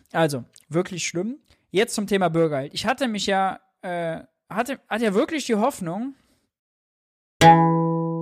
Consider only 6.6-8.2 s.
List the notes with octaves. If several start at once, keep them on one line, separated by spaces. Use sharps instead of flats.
E3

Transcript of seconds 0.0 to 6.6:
Also, wirklich schlimm. Jetzt zum Thema Bürgergeld. Ich hatte mich ja, äh, hatte, hatte ja wirklich die Hoffnung,